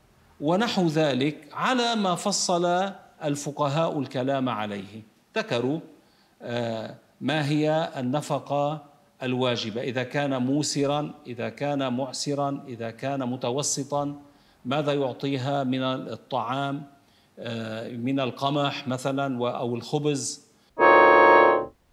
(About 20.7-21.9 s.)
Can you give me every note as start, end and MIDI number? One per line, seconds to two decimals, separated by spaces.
20.78 21.61 38
20.78 21.61 46
20.78 21.61 60
20.78 21.61 63
20.78 21.61 73